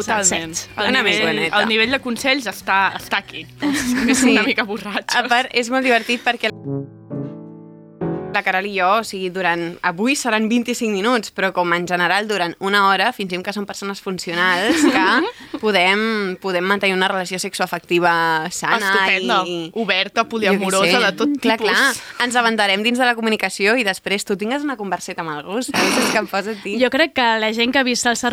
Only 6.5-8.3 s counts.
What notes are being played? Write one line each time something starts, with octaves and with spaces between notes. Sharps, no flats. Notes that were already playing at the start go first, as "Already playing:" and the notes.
Already playing: A2 E3 G#3
C#3
C#3 E3 A3 D4
E2 C#3 E3 G#3 C#4 F#4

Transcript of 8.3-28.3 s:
la Caral i jo, o sigui, durant... Avui seran 25 minuts, però com en general durant una hora, fins que som persones funcionals, que podem, podem mantenir una relació sexoafectiva sana Estupenda, i... oberta, poliamorosa, de tot clar, tipus. Clar, ens aventarem dins de la comunicació i després tu tingues una converseta amb algú, saps? És que em posa a ti. Jo crec que la gent que ha vist Salsa